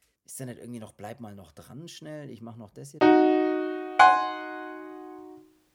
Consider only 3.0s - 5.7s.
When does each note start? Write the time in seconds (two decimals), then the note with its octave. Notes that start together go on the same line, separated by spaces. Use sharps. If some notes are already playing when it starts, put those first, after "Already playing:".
3.01 D#4 F#4
3.99 F#5 G#5 C6